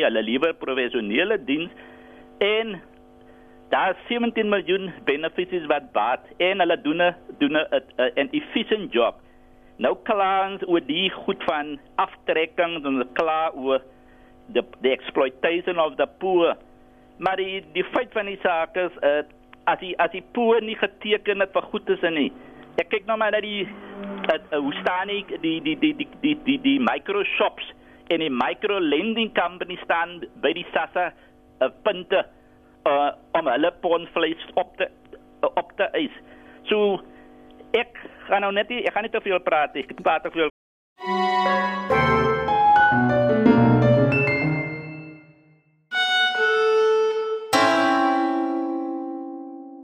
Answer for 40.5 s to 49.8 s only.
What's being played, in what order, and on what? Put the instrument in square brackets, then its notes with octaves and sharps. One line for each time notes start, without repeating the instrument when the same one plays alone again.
[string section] G3 F#4 B5
[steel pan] C#5
[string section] D#2 C3 C6 [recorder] A4 [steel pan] C5 G5
[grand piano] G#5
F#6
B2
D5
A3
A#3
B1
D5
C#3
E7
C7
D#3
[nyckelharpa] F#5
A4
[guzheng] C4 C#4 E4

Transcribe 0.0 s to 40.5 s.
Hulle lewer professionele diens. En daar 17 miljoen benefits wat baat. En hulle doen doen 'n 'n efficient job nou klaans oor die goed van aftrekking en klaar oor the the exploitation of the poor. Maar die die feit van die saak is uh, as die as die poor nie geteken het vir goed is en nie. Ek kyk nou maar na die uh, uh, hoe staan ek die die die die die die die micro shops en die micro lending company staan by die sassa uh, punte uh, om hulle pondvleis op te uh, op te eis. So ek gaan nou net ek gaan nie te veel praat ek het baie te veel